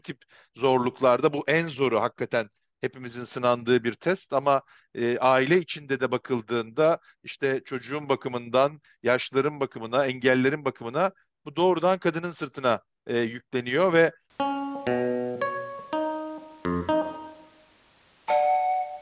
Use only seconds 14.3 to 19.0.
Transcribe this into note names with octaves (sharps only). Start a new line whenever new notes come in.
C#4
B2
C#5
D#4
F2
D#4
D5 F#5 A5